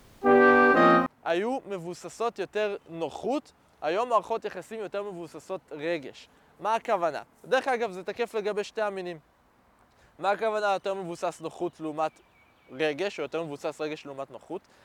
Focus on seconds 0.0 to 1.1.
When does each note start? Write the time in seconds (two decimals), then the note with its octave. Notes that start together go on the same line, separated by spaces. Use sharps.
0.24 B3 D4 G4
0.73 F3 A#3 C4 C#4 D#5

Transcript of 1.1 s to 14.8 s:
היו מבוססות יותר נוחות, היום מערכות יחסים יותר מבוססות רגש. מה הכוונה? דרך אגב, זה תקף לגבי שתי המינים. מה הכוונה יותר מבוסס נוחות לעומת רגש, או יותר מבוסס רגש לעומת נוחות.